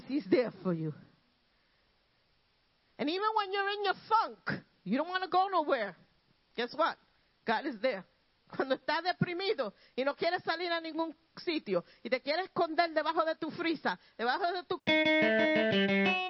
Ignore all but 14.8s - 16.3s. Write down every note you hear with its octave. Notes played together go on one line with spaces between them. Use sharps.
D#4
D#4
A3
D#4
A3
G3
G3
F#4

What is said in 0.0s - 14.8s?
He's there for you. And even when you're in your funk, you don't want to go nowhere. Guess what? God is there. Cuando estás deprimido y no quieres salir a ningún sitio y te quieres esconder debajo de tu frisa, debajo de tu